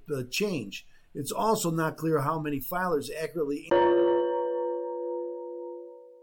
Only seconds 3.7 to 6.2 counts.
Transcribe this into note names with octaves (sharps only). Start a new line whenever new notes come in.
F4 B4 C#5 A#5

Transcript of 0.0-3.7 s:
the change. It's also not clear how many filers accurately